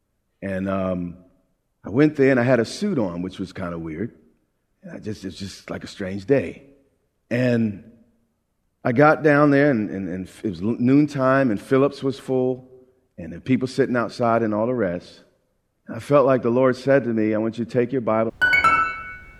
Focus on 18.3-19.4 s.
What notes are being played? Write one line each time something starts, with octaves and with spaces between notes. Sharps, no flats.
F#6
C#7
E6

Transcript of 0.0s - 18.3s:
And um, I went there and I had a suit on, which was kind of weird. And I just, it's just like a strange day. And I got down there and, and, and it was noontime and Phillips was full and the people sitting outside and all the rest. I felt like the Lord said to me, I want you to take your Bible